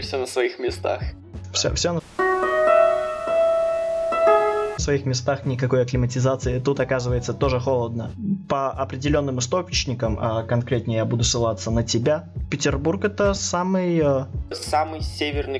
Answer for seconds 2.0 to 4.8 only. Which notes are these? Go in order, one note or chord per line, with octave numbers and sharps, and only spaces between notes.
F#4
D#5
E5
E5
E5
G#4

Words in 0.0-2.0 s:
все на своих местах. Все, все на